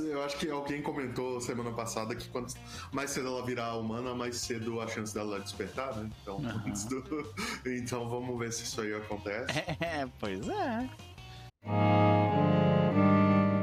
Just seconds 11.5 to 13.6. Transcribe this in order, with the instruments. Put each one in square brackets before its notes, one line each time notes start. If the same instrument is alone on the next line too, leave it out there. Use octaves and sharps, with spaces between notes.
[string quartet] G#2 F3 A#3 D#4 G#4
G2 D3 F3 G#3
G#2 D#3 G3 D4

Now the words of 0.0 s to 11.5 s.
Eu acho que alguém comentou semana passada que quanto mais cedo ela virar humana, mais cedo a chance dela despertar, né? Então, uhum. do... então vamos ver se isso aí acontece. É, pois é.